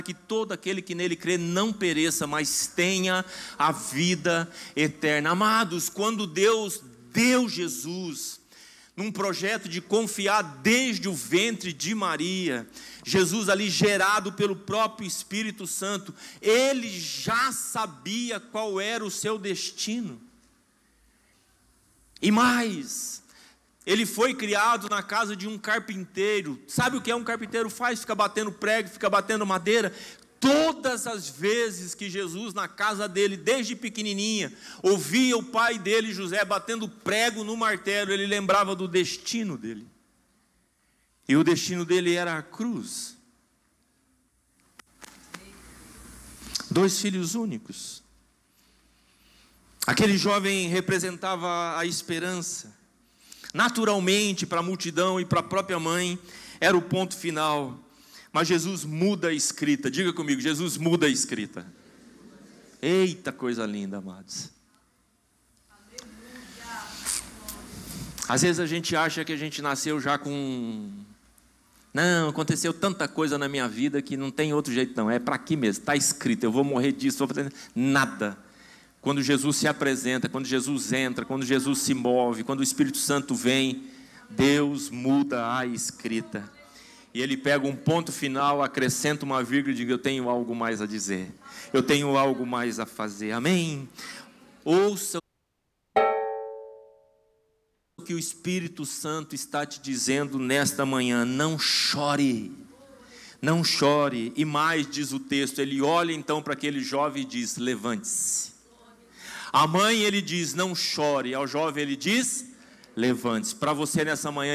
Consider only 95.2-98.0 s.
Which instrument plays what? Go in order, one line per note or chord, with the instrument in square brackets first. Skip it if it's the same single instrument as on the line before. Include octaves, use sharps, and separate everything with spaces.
[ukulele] A4 C#5 D#5 G5